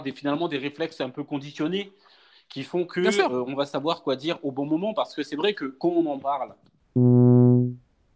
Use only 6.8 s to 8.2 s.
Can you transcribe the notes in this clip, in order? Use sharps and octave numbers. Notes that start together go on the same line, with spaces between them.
B2